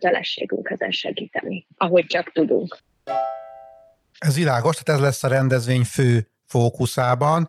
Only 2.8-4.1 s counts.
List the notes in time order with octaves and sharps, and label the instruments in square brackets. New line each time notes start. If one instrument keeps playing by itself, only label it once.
[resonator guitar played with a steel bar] C#5 E5 G5